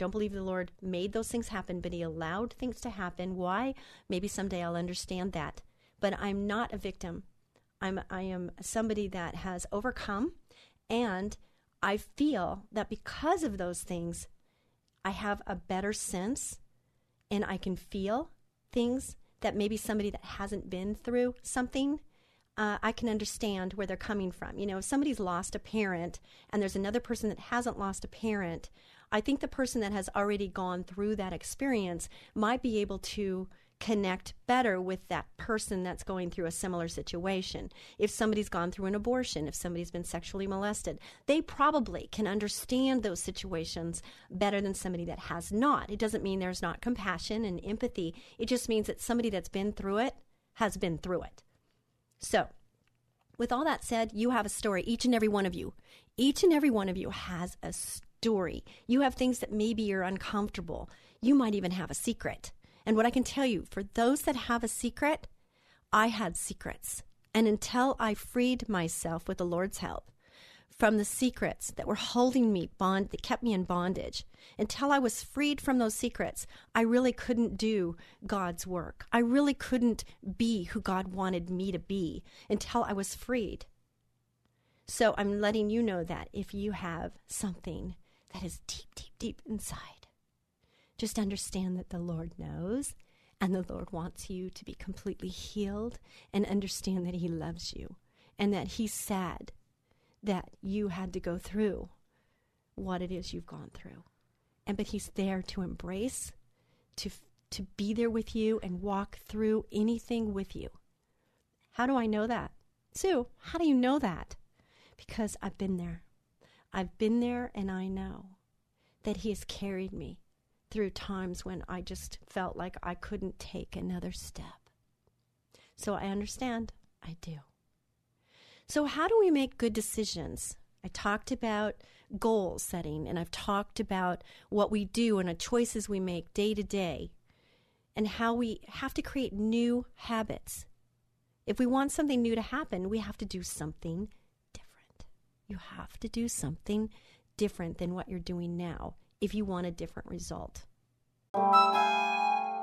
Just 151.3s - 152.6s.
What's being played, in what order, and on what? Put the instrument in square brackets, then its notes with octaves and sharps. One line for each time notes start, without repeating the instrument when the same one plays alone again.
[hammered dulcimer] G3 A3
[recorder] E6
[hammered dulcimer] F5 G5 [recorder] G#5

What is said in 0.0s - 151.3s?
don't believe the Lord made those things happen, but He allowed things to happen. Why? Maybe someday I'll understand that. But I'm not a victim. I'm I am somebody that has overcome and I feel that because of those things I have a better sense and I can feel things that maybe somebody that hasn't been through something uh, I can understand where they're coming from. You know, if somebody's lost a parent and there's another person that hasn't lost a parent, I think the person that has already gone through that experience might be able to connect better with that person that's going through a similar situation. If somebody's gone through an abortion, if somebody's been sexually molested, they probably can understand those situations better than somebody that has not. It doesn't mean there's not compassion and empathy. It just means that somebody that's been through it has been through it. So, with all that said, you have a story, each and every one of you. Each and every one of you has a story. You have things that maybe you're uncomfortable. You might even have a secret. And what I can tell you, for those that have a secret, I had secrets. And until I freed myself with the Lord's help from the secrets that were holding me bond, that kept me in bondage, until I was freed from those secrets, I really couldn't do God's work. I really couldn't be who God wanted me to be until I was freed. So I'm letting you know that if you have something that is deep, deep, deep inside, just understand that the Lord knows and the Lord wants you to be completely healed and understand that He loves you and that He's sad that you had to go through what it is you've gone through. and but he's there to embrace, to to be there with you and walk through anything with you. How do I know that? Sue, how do you know that? Because I've been there. I've been there and I know that he has carried me through times when I just felt like I couldn't take another step. So I understand. I do. So, how do we make good decisions? I talked about goal setting and I've talked about what we do and the choices we make day to day and how we have to create new habits. If we want something new to happen, we have to do something different. You have to do something different than what you're doing now if you want a different result.